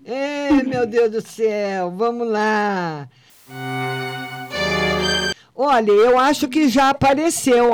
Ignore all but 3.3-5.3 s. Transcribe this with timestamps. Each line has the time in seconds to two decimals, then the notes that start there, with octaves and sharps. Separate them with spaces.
3.51 C3 F#5
4.54 D#2 F#3 G#4 D5
5.01 G6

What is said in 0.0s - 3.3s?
É, meu Deus do céu, vamos lá.